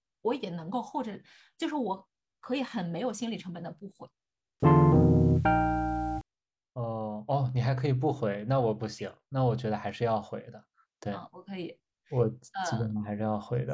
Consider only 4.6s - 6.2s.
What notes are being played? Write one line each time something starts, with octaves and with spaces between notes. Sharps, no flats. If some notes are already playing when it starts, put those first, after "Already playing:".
E2 D3 F4 A5 C6
F2 B2 D#3
A#1 D#4 G5 F6